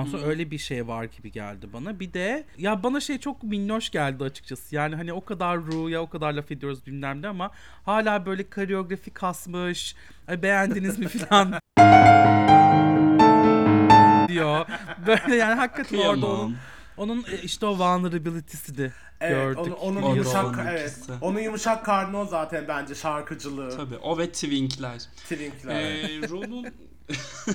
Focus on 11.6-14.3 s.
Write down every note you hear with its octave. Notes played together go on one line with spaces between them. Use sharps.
G#2 F5
F#5
G#2 F5
G#2
D#3 G5
D#3
D#3
A3 A5
A3
G#2
G#2 A5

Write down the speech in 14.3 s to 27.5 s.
diyor. Böyle yani hakikaten orada Kıyamam. onun onun e, işte o vulnerability'si de Evet, gördük. onu- onun O da yumuşak onun evet. Onun yumuşak karnı o zaten bence şarkıcılığı, Tabii o ve Twinkler. twinkler. Ee, Ru'nun